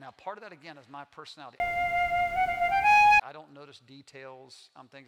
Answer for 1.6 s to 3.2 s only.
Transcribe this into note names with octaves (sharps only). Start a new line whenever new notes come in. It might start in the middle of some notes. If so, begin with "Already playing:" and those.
Already playing: F5
F#5
F5
F5
G5
G#5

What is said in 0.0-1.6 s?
Now, part of that, again, is my personality.